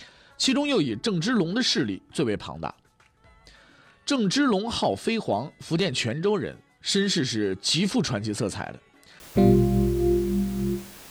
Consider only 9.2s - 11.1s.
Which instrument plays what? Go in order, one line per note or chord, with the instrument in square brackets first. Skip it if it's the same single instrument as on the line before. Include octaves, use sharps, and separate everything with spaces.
[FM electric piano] A#1 B2 G3 F4